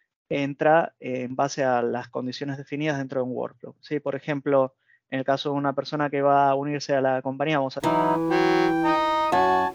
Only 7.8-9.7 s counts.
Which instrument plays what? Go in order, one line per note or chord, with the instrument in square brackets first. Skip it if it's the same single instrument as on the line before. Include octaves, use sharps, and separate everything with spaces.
[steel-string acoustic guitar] E3 [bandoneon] F#3 D#4 E4
[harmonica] F#3 [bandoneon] G5
[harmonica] D#5 A#5
[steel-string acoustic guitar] F#2 [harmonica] F#4 [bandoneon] G#5 A5